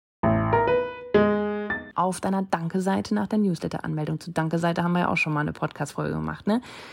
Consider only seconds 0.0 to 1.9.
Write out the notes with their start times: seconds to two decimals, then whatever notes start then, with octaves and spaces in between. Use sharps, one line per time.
0.23 A1
0.53 A#4
0.67 B4
1.14 G#3
1.70 A6